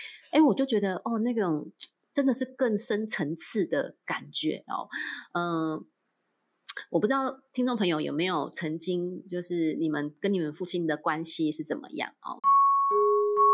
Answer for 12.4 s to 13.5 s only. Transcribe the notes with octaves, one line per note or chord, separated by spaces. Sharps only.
C#6
G#4
C#6